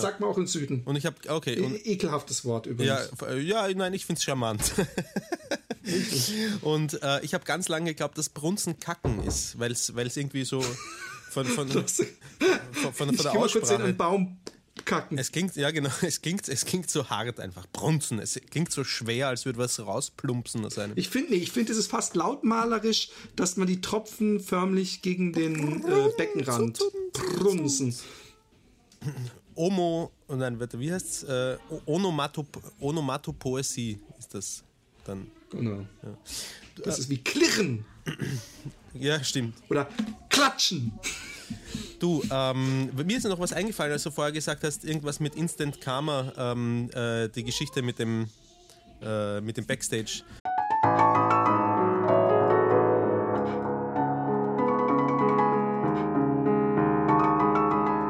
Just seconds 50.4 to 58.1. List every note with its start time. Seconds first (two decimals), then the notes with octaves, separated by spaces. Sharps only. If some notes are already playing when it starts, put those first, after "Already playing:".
50.45 F#5
50.58 G#5
50.70 A5
50.83 A1 G#5 B5
50.99 A5 C#6
51.15 A1 B5 D#6
51.30 C#6 E6
51.46 G#2 B5 D#6
51.77 F#3
52.04 D#5
52.08 A1 C#5 E5
52.29 G#4
52.40 A1
52.50 F#4 A4
52.71 A1 G#4 B4
53.02 G#2
53.33 C#2
53.65 C#2
53.96 C#3 F#5 A5
54.27 G#3
54.58 B3 B5
54.68 C#6
54.79 B5
54.88 C#3 C#6
54.98 B5
55.08 C#6
55.19 G#3 B5
55.29 C#6
55.38 G#5 B5
55.52 G#3
55.83 D#2
56.15 C#3
56.46 G#3
56.77 D#2
57.08 D#2 A5 C#6
57.19 D#6
57.24 A5 C#6
57.40 G#3 B5 D#6
57.55 C#6 E6
57.71 G#3 B5 D#6
57.86 G#5 B5